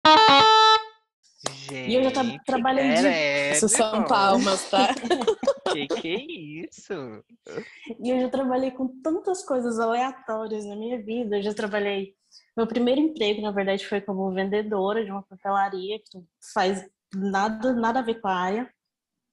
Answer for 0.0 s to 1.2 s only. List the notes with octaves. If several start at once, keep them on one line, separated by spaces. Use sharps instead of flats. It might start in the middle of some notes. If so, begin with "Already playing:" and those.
D#4
A4
C#4
A4